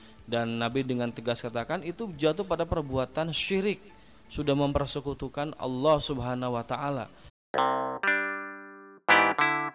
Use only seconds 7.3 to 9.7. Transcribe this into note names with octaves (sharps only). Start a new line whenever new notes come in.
C2 C3
G3 D4
G#2 E3 B3 E4 G4 D5
D3 E4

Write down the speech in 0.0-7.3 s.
Dan Nabi dengan tegas katakan itu jatuh pada perbuatan syirik, sudah mempersekutukan Allah Subhanahu wa taala.